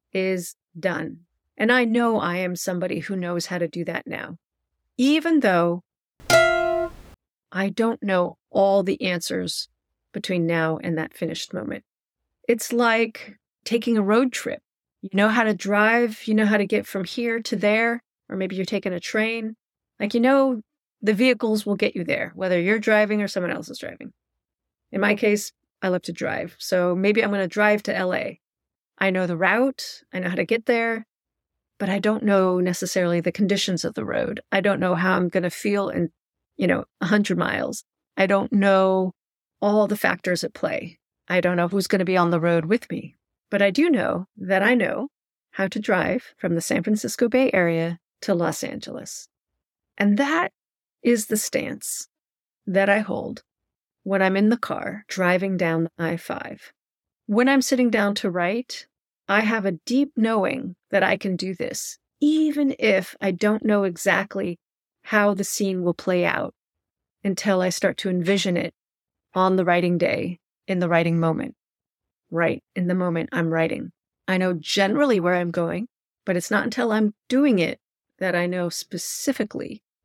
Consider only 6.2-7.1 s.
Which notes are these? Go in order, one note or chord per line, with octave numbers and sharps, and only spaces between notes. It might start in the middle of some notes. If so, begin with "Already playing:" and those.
F4 E5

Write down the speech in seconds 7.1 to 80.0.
I don't know all the answers between now and that finished moment. It's like taking a road trip. You know how to drive, you know how to get from here to there, or maybe you're taking a train. Like, you know, the vehicles will get you there, whether you're driving or someone else is driving. In my case, I love to drive. So maybe I'm going to drive to LA. I know the route, I know how to get there, but I don't know necessarily the conditions of the road. I don't know how I'm going to feel in, you know, 100 miles. I don't know all the factors at play. I don't know who's going to be on the road with me, but I do know that I know how to drive from the San Francisco Bay Area to Los Angeles. And that is the stance that I hold when I'm in the car driving down I 5. When I'm sitting down to write, I have a deep knowing that I can do this, even if I don't know exactly how the scene will play out until I start to envision it on the writing day in the writing moment, right in the moment I'm writing. I know generally where I'm going. But it's not until I'm doing it that I know specifically